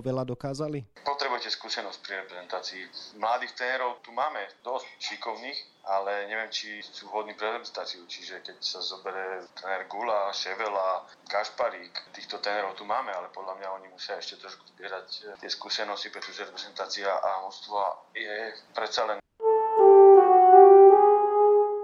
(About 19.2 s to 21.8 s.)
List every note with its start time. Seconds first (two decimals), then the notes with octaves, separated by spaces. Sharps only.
19.42 A4
19.79 G4
20.16 F#4
20.53 G4
20.90 G#4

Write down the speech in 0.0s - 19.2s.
veľa dokázali? Potrebujete skúsenosť pri reprezentácii. Mladých trénerov tu máme dosť šikovných, ale neviem, či sú vhodní pre reprezentáciu. Čiže keď sa zoberie tréner Gula, Ševela, Kašparík, týchto trénerov tu máme, ale podľa mňa oni musia ešte trošku zbierať eh, tie skúsenosti, pretože reprezentácia a mústva je predsa len